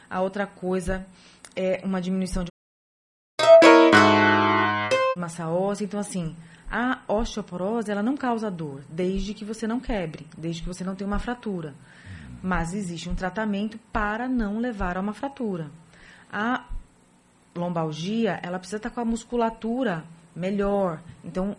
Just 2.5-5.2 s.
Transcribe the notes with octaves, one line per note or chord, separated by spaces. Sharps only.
D#4 E5
B3 E4 A#4 C#5 D#5
G#2 E4 F#4 A4 F#6
C5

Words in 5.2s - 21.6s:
massa óssea. Então, assim, a osteoporose, ela não causa dor, desde que você não quebre, desde que você não tenha uma fratura. Mas existe um tratamento para não levar a uma fratura. A lombalgia, ela precisa estar com a musculatura melhor. Então,